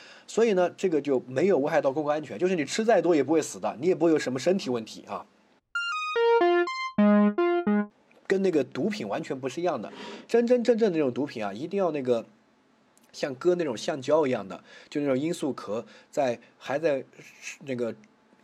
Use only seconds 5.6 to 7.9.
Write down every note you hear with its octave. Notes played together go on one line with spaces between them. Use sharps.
F6
D#6
A#4
F4
C6
G#3
F4
G#3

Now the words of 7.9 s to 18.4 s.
跟那个毒品完全不是一样的，真真正正那种毒品啊，一定要那个。像割那种橡胶一样的，就那种罂粟壳，在还在那个